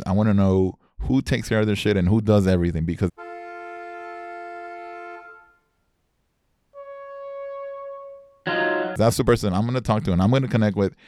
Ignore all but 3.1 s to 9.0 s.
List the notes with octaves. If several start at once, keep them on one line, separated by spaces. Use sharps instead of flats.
F4 A4
C#5
F#3 D#4 F4